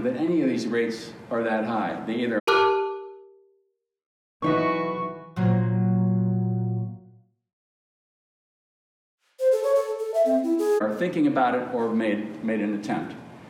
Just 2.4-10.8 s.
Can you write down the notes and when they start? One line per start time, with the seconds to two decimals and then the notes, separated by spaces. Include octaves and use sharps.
2.47 G4 A#4 A5 D6 F6 F#6
4.42 B1 E3 D#4 F#4 B4 E5 C#6
5.36 A#2 F#3 A#3
9.40 C5
9.52 A4
9.64 C#5
9.75 A4
9.99 A4
10.14 E5
10.26 C4
10.44 E4
10.59 G#4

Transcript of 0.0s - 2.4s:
that any of these rates are that high. They either